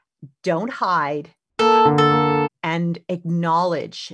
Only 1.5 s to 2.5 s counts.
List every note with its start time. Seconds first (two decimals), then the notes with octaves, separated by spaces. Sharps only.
1.59 A#3 A4
1.85 D3
1.98 A4
2.11 A#3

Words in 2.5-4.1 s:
and acknowledge